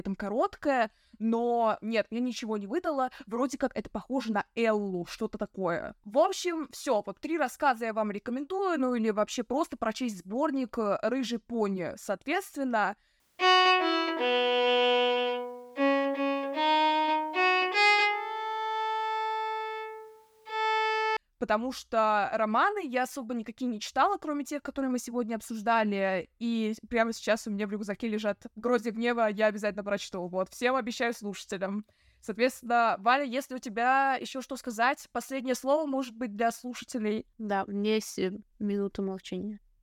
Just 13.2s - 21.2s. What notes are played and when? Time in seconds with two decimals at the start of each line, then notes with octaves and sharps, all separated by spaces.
13.40 F#4
13.80 E4
14.19 B3
15.77 C#4
16.15 C#4
16.55 D#4
17.35 F#4
17.73 G#4
18.13 A4
20.50 A4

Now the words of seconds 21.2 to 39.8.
потому что романы я особо никакие не читала, кроме тех, которые мы сегодня обсуждали, и прямо сейчас у меня в рюкзаке лежат «Грози гнева», я обязательно прочту, вот, всем обещаю слушателям. Соответственно, Валя, если у тебя еще что сказать, последнее слово может быть для слушателей. Да, меня есть э, минута молчания.